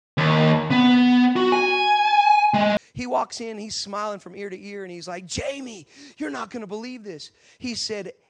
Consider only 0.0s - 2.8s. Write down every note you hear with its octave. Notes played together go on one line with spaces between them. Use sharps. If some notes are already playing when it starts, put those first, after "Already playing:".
D#2
B3
F#4
G#5
G#3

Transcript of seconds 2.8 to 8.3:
He walks in, he's smiling from ear to ear, and he's like, Jamie, you're not going to believe this. He said,